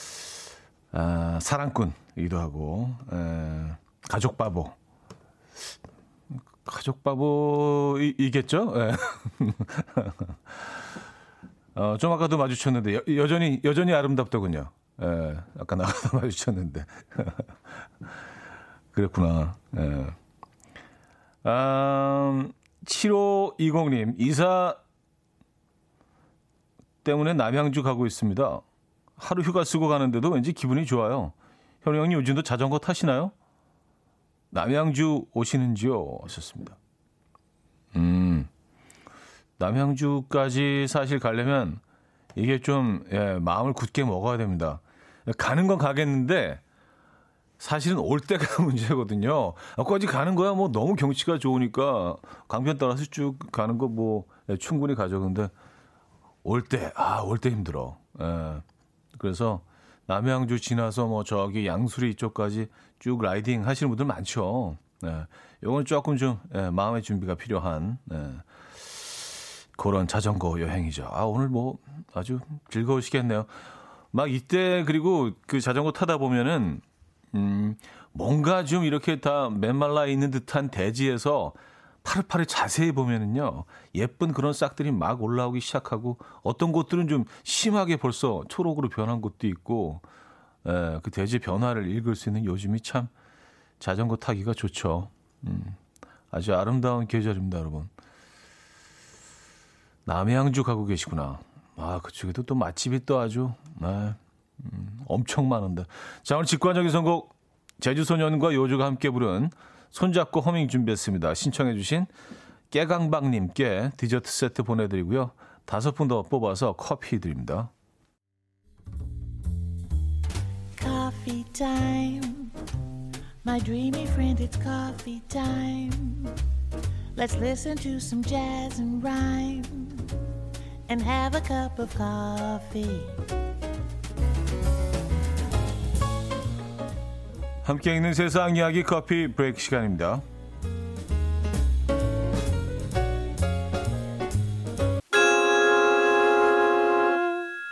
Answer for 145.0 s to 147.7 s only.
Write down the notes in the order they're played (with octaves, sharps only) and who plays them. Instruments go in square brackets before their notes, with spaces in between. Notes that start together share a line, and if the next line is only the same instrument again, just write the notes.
[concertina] C4 C#4 [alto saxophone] F4 [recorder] G#4 [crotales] F6 G#6 E7